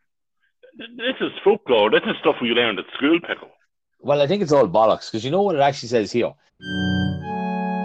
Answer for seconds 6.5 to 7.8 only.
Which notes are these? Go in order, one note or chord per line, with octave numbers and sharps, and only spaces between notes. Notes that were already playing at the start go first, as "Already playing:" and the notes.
F#2 B2 D3 F#3 G6
F#3 A3 G#5